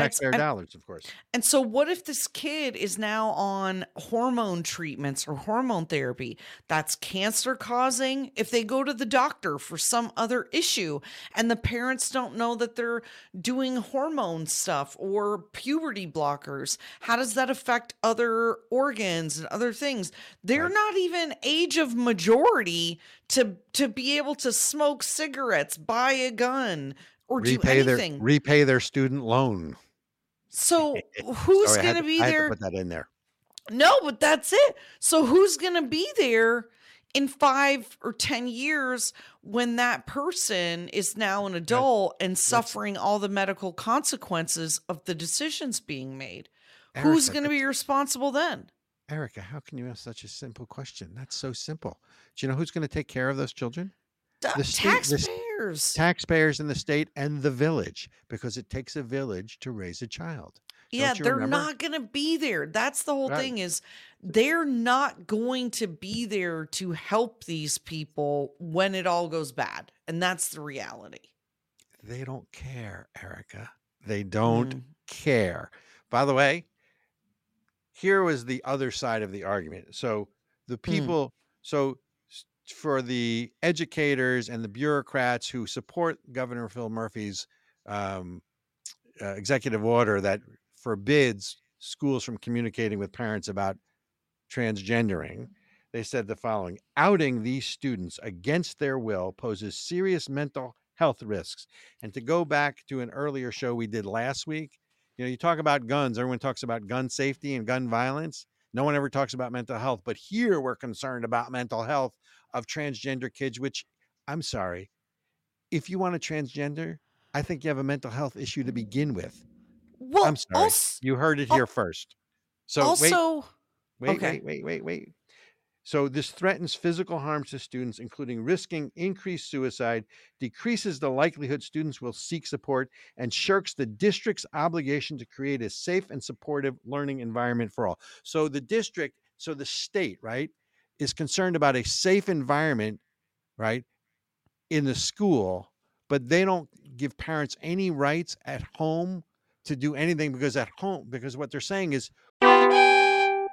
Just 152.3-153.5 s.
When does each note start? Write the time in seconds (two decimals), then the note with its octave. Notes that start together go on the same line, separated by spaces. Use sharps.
152.42 B3 F4 G4
152.71 G5 G#5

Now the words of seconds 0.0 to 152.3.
taxpayer and- dollars, of course. And so, what if this kid is now on hormone treatments or hormone therapy that's cancer causing? If they go to the doctor for some other issue and the parents don't know that they're doing hormone stuff or puberty blockers, how does that affect other organs and other things? They're Right. not even age of majority to to be able to smoke cigarettes, buy a gun, or Repay do their anything. repay their student loan. so who's Sorry, to be there? put that in there. No, but that's it. So who's going to be there in 5 or 10 years when that person is now an adult and suffering all the medical consequences of the decisions being made? who's going to be responsible then? Ericka, how can you ask such a simple question? That's so simple. Do you know who's going to take care of those children? The state- the s- taxpayers. Taxpayers in the state and the village, because it takes a village to raise a child. yeah, they're remember? not going to be there. That's the whole Right. thing is they're not going to be there to help these people when it all goes bad. And that's the reality. They don't care, Ericka. They don't Mm. care. By the way, here was the other side of the argument. So the people, so for the educators and the bureaucrats who support Governor Phil Murphy's um, uh, executive order that forbids schools from communicating with parents about transgendering, they said the following outing these students against their will poses serious mental health risks. And to go back to an earlier show we did last week, you know, you talk about guns, everyone talks about gun safety and gun violence. No one ever talks about mental health, but here we're concerned about mental health of transgender kids, which I'm sorry, if you want a transgender, I think you have a mental health issue to begin with. Well, I'm sorry. als- You heard it here first. So wait, also, Wait, Okay. wait, wait, wait, wait. So this threatens physical harm to students, including risking increased suicide, decreases the likelihood students will seek support, and shirks the district's obligation to create a safe and supportive learning environment for all. So the district, so the state, right, is concerned about a safe environment, right, in the school, but they don't give parents any rights at home to do anything because at home, because what they're saying is